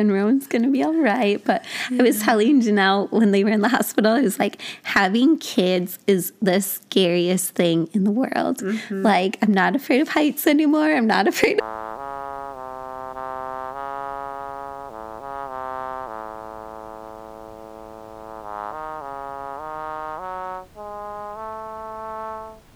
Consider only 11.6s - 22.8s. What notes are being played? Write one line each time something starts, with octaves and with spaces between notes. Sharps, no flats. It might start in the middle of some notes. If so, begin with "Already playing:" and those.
Already playing: A2
C#3
C3
C3
C#3
A2
C#3
C3
A2
G#2
D#3
C#3
D#3
F#3
G#3
A3